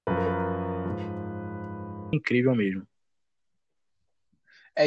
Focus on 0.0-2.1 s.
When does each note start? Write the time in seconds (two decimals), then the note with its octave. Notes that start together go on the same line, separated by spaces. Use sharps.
0.07 F#2 F3 B4
0.17 A#4
0.26 B4
0.86 G#2 F3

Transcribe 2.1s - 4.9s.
incrível mesmo. É